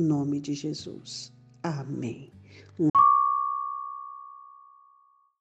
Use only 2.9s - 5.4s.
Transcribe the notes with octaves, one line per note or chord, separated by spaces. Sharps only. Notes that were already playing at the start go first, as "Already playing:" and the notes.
C#6 D6